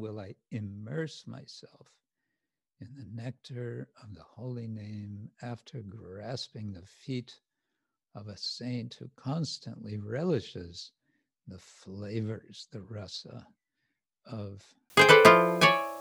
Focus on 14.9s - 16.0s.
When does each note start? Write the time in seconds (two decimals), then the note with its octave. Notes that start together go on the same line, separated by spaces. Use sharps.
14.97 G#4 C5 G5
15.09 A4 B4 C5 D5
15.25 F3 E4 F4
15.61 C#5 D5 E5 G#5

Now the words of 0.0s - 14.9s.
will I immerse myself in the nectar of the holy name after grasping the feet of a saint who constantly relishes the flavors, the rasa of